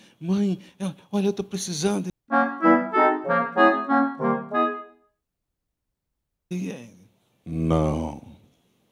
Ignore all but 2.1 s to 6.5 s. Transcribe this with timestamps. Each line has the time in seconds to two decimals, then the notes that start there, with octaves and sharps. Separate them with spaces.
2.30 F#3 A#3 C#4
2.62 E3 G3 B3 E4
2.93 G#3 C4 D#4 F#4 A4
3.25 C#3 F3 A#3
3.56 F#3 A3 C4 E4 G#4
3.88 F#3 A#3 C#4
4.19 C3 D#3 G3 A#3
4.50 G#3 B3 E4 G#4